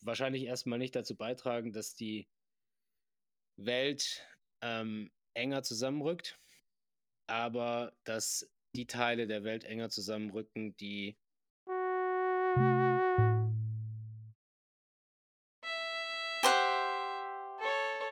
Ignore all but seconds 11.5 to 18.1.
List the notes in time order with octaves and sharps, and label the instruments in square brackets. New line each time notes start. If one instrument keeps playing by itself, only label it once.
[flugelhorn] F#4
[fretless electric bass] C3 A3
A2
[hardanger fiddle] E5
[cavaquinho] G4 C5 F#5
[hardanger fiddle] A4 C#5